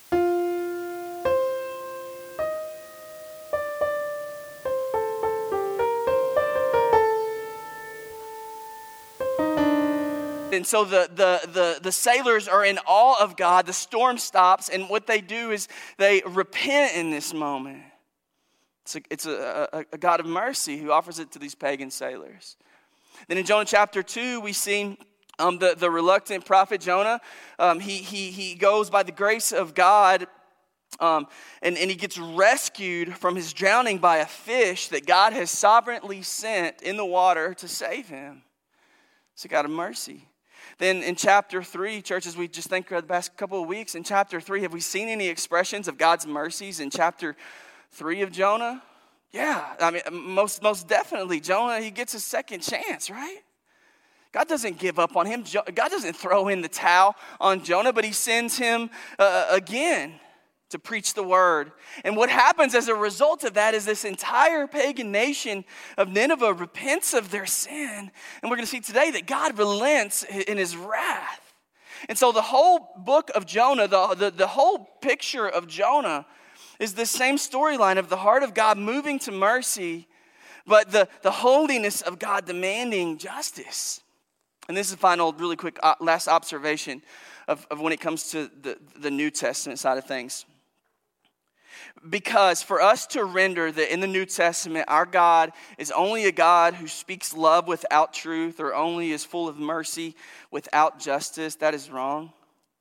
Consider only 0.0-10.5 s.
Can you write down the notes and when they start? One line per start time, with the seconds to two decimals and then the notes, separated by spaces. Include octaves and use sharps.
0.12 F4
1.25 C5
2.39 D#5
3.53 D5
3.81 D5
4.65 C5
4.94 A4
5.23 A4
5.52 G4
5.79 A#4
6.07 C5
6.36 D5
6.55 C5
6.74 A#4
6.93 A4
9.20 C5
9.39 D#4
9.57 D4